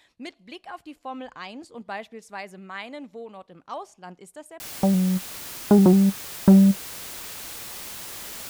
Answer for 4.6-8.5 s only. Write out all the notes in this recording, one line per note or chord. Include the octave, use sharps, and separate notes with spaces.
G3
F#3
G#3
G3
F#3
G3
G3